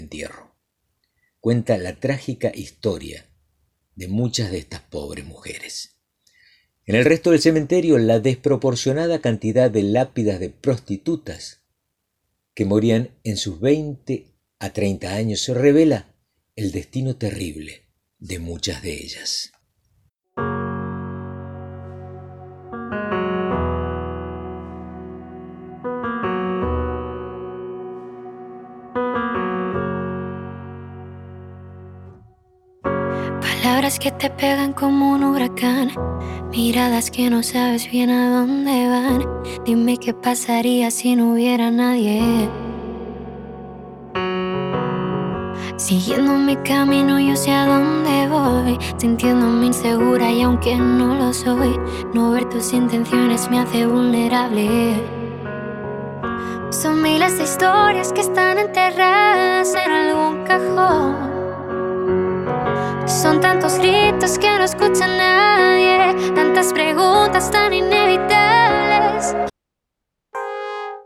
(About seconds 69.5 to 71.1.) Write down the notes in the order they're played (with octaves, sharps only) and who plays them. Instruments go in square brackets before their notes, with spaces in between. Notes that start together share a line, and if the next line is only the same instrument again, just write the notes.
[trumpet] G#4 [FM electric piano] A#4 C5 G5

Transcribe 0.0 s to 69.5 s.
entierro. Cuenta la trágica historia de muchas de estas pobres mujeres. En el resto del cementerio, la desproporcionada cantidad de lápidas de prostitutas que morían en sus 20 a 30 años se revela el destino terrible de muchas de ellas. Que te pegan como un huracán, miradas que no sabes bien a dónde van. Dime qué pasaría si no hubiera nadie. Siguiendo mi camino, yo sé a dónde voy. Sintiéndome insegura y aunque no lo soy, no ver tus intenciones me hace vulnerable. Son miles de historias que están enterradas en algún cajón. Son tantos gritos que no escucha nadie, tantas preguntas tan inevitables.